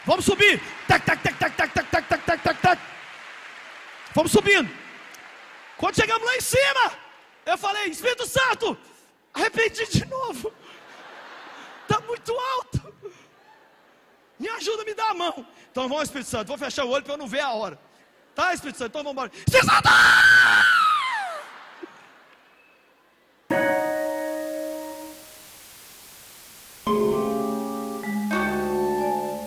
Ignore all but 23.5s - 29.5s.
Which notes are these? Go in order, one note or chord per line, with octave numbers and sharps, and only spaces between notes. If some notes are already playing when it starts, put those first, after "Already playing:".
D#4 C#5 D#5 F#5
D2 C3 A3 G#4 C6
C#3 A3 G4
G#3
D2 D#4 F#4 G4 A5
D5 G#5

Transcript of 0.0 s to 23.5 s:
Vamos subir. Tac, tac, tac, tac, tac, tac, tac, tac, tac, tac, tac. Vamos subindo. Quando chegamos lá em cima, eu falei: Espírito Santo Arrependi de novo. Está muito alto. Me ajuda, me dá a mão. Então vamos, Espírito Santo. Vou fechar o olho para eu não ver a hora. Tá, Espírito Santo? Então vamos embora. Espírito Santo!